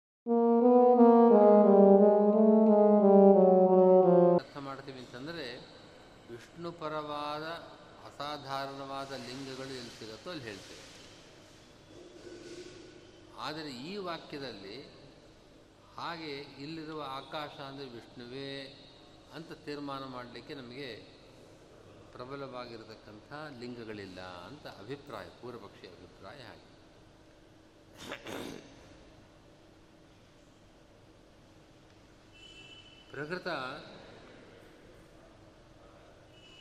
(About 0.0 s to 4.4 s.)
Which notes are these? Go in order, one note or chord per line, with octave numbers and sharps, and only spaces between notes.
A#3
B3
A#3
G#3
G3
G#3
A3
G#3
G3
F#3
F#3
F3